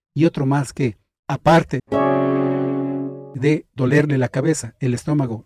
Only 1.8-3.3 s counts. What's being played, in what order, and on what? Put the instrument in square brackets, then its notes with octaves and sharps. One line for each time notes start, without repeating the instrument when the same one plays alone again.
[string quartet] C#3 F#3 C4 [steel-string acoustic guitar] C#4 E5 [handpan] G#4 C#5 D5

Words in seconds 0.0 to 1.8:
Y otro más que, aparte